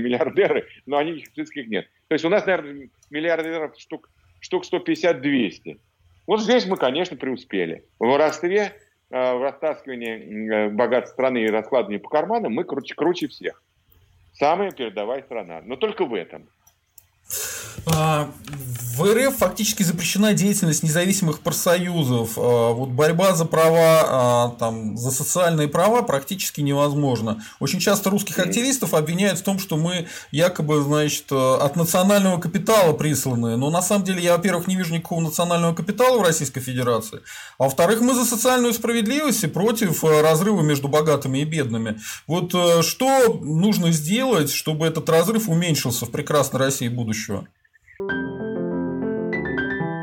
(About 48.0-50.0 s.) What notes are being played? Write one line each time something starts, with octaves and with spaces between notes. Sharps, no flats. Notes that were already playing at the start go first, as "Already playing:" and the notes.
Already playing: G3
F2 G6
C3
A3
F3
F2
C3
A3
F3
D2 B6
C3 A6
G6
G3
A6
E3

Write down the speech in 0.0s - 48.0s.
миллиардеры, но они их нет. То есть у нас, наверное, миллиардеров штук, штук 150-200. Вот здесь мы, конечно, преуспели. В воровстве, э, в растаскивании э, богатств страны и раскладывании по карманам мы круче, круче всех. Самая передовая страна. Но только в этом. В РФ фактически запрещена деятельность независимых профсоюзов. А, вот борьба за права, а, там, за социальные права практически невозможна. Очень часто русских активистов обвиняют в том, что мы якобы, значит, от национального капитала присланы. Но на самом деле я, во-первых, не вижу никакого национального капитала в Российской Федерации. А во-вторых, мы за социальную справедливость и против разрыва между богатыми и бедными. Вот что нужно сделать, чтобы этот разрыв уменьшился в прекрасной России будущего?